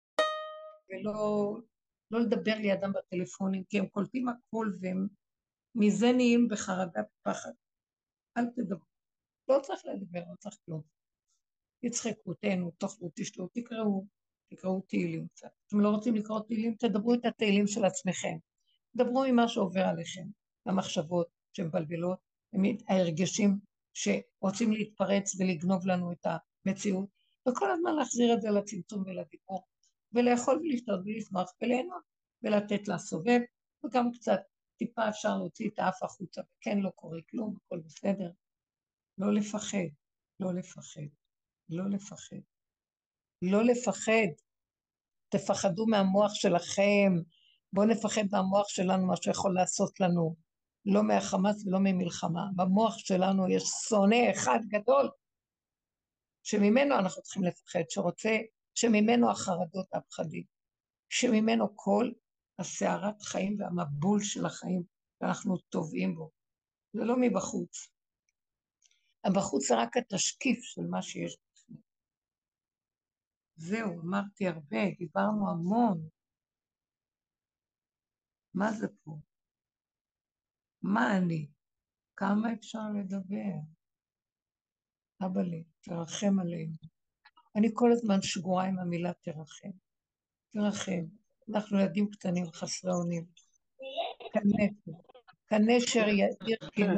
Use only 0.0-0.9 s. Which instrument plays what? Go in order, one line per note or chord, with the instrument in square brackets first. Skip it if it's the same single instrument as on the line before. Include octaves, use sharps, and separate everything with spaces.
[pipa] D#5